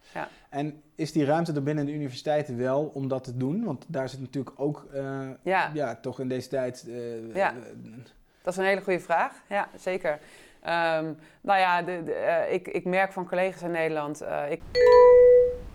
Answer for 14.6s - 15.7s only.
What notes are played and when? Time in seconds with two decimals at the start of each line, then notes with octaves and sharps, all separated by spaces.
14.75 B4
14.81 A4
14.86 B5
14.92 B4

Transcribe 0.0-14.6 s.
ja. En is die ruimte er binnen de universiteiten wel om dat te doen? Want daar zit natuurlijk ook, ja. ja. toch in deze tijd... ja, dat is een hele goede vraag. Ja, zeker. Um, nou ja, de, de, uh, ik, ik merk van collega's in Nederland, uh, ik